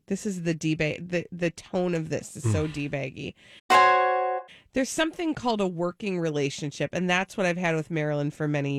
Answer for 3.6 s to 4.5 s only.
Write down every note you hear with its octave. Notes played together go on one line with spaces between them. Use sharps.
F#4 C5 C#5 G#5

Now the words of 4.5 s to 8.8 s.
There's something called a working relationship, and that's what I've had with Marilyn for many